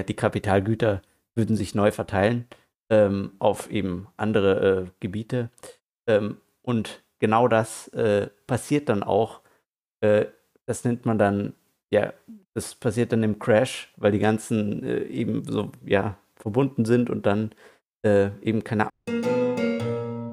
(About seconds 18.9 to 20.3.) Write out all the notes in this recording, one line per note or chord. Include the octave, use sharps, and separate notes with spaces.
A#3
B2 F3 B3 G#4 C5
A#3 C#5
A#2